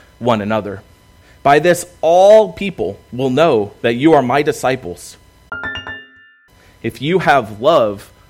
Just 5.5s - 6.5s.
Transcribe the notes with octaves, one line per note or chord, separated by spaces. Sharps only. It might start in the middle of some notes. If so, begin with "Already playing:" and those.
F6
A6
F7
A6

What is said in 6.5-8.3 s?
if you have love